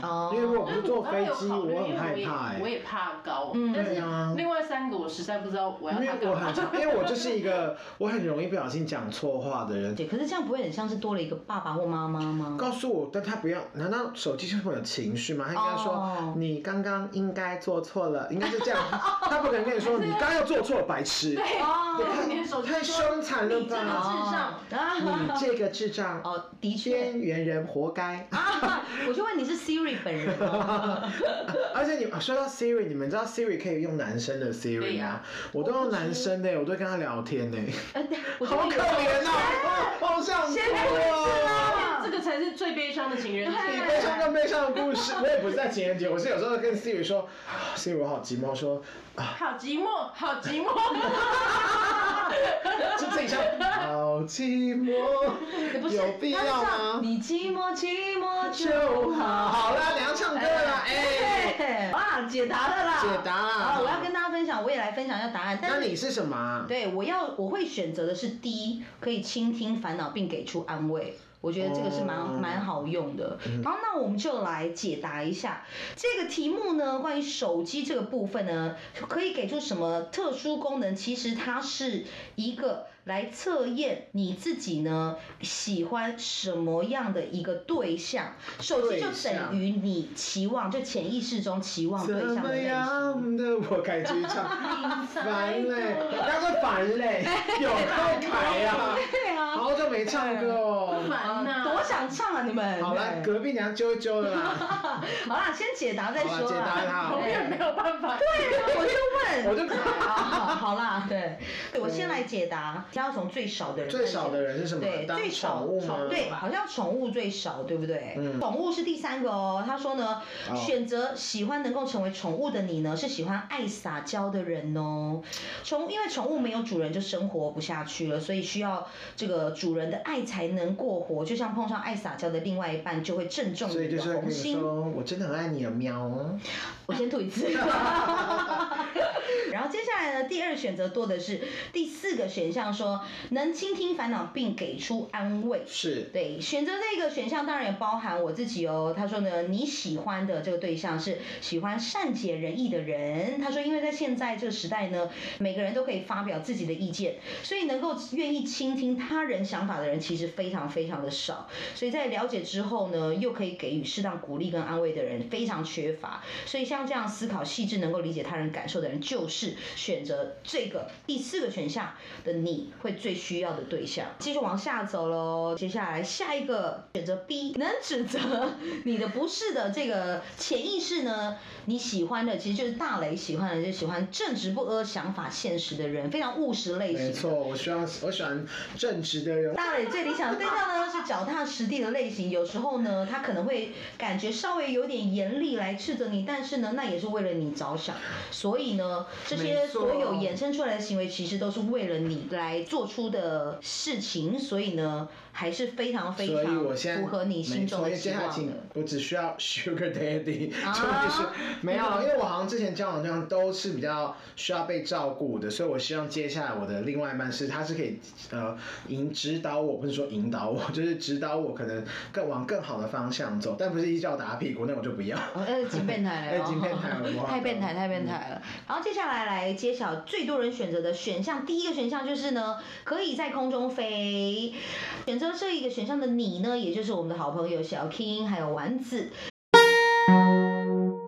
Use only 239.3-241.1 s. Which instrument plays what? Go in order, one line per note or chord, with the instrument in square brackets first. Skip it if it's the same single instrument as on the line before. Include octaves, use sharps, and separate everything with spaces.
[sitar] A#4
[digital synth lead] F#3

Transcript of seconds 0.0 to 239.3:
哦。因为如果不是坐飞机， 我很害怕哎。我也怕高。嗯。对啊。另外三个我实在不知道我要。因为我很， 因为我就是一个我很容易不小心讲错话的人。对，可是这样不会很像是多了一个爸爸或妈妈吗？告诉我，但他不要。难道手机就会有情绪吗？他应该说你刚刚应该做错。了，应该是这样。他不可能跟你说你刚刚又做错了，白痴。对，太凶残了吧？你这个智障。哦，的确。边缘人活该。我就问你是 Siri 本人吗？而且你说到 Siri，你们知道 Siri 可以用男生的 Siri 啊？我都用男生的，我都跟他聊天呢。好可怜啊！好想哭啊！这个才是最悲伤的情人节。比悲伤更悲伤的故事。我也不是在情人节，我是有时候跟 Siri 说。Siri 我好寂寞，说 啊，好寂寞，好寂寞，就自己唱，好寂寞，有必要吗？你寂寞寂寞就好。好啦，你要唱歌啦，哎，哇，解答了啦，解答了。好，我要跟大家分享，我也来分享一下答案。那你是什么？对，我要我会选择的是 D，可以倾听烦恼并给出安慰。我觉得这个是蛮蛮好用的。好，那我们就来解答一下这个题目呢。关于手机这个部分呢，可以给出什么特殊功能？其实它是一个来测验你自己呢喜欢什么样的一个对象，手机就等于你期望，就潜意识中期望对象的类型。的？我该去唱，烦嘞，那个烦嘞，有够台呀！对啊，好久没唱歌哦，烦呐，多想唱啊你们。好了，隔壁娘揪一揪的啦。好啦，先解答再说。解答他，我也没有办法。对，我就问， 我就 好，好啦，对，我先来解答，要从最少的人。最少的人是什么？对，最少宠物对，好像宠物最少，对不对？嗯。宠物是第三个哦。他说呢，选择喜欢能够成为宠物的你呢，是喜欢爱撒娇的人哦。宠物因为宠物没有主人就生活不下去了，所以需要这个主人的爱才能过活。就像碰上爱撒娇的另外一半，就会正中你的红心。说我真的很爱你啊，喵！我先吐一次。然后接下来呢，第二选择多的是第四个选项，说能倾听烦恼并给出安慰。是对，选择这个选项当然也包含我自己哦。他说呢，你喜欢的这个对象是喜欢善解人意的人。他说，因为在现在这个时代呢，每个人都可以发表自己的意见，所以能够愿意倾听他人想法的人其实非常非常的少。所以在了解之后呢，又可以给予适当鼓励跟安慰的人非常缺乏。所以像这样思考细致、能够理解他人感受的人，就是选择这个第四个选项的你会最需要的对象。继续往下走喽，接下来下一个选择 B，能指责你的不是的这个潜意识呢？你喜欢的其实就是大雷喜欢的，就喜欢正直不阿、想法现实的人，非常务实类型。没错，我希望我喜欢正直的人。大雷最理想的对象呢是脚踏实地的类型，有时候呢他可能会感觉稍微有点严厉来斥责你，但是呢那也是为了你着想，所以呢这些所有衍生出来的行为其实都是为了你来做出的事情，所以呢还是非常非常符合你心中的期望的。我只需要 Sugar Daddy，就是。没有，因为我好像之前交往对象都是比较需要被照顾的，所以我希望接下来我的另外一半是他是可以呃引指导我，不是说引导我，就是指导我可能更往更好的方向走，但不是一脚打屁股，那我就不要。呃、哦，挺变态了， 挺变态了，太变态，太变态了。然后接下来来揭晓最多人选择的选项，第一个选项就是呢，可以在空中飞。选择这一个选项的你呢，也就是我们的好朋友小 King 还有丸子，